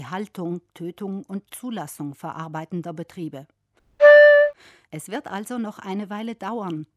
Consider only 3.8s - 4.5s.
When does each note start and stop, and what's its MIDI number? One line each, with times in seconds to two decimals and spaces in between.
4.01 4.42 74